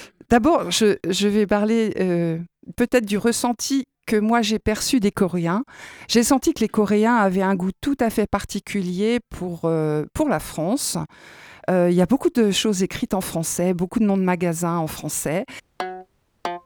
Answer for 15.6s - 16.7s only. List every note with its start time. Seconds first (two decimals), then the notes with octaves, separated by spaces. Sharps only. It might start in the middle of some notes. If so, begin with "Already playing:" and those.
15.80 F#3
16.45 F3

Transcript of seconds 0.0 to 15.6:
d'abord, je, vais parler peut-être du ressenti que moi j'ai perçu des Coréens. J'ai senti que les Coréens avaient un goût tout à fait particulier pour, euh, pour la France. Euh, il y a beaucoup de choses écrites en français, beaucoup de noms de magasins en français.